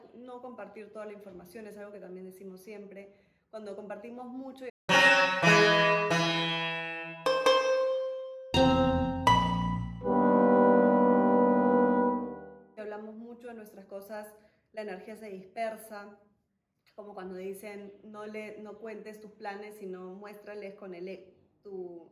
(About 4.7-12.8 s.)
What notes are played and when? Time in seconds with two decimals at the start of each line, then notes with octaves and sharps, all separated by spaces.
4.89 F#3 C4 C#4
5.43 E3 G#3
6.10 E3
7.26 C5
7.46 C5
8.54 F1 E2 C4 A#5
9.27 A#1 B5
10.04 D#2 G3 B3 D4 G4 B4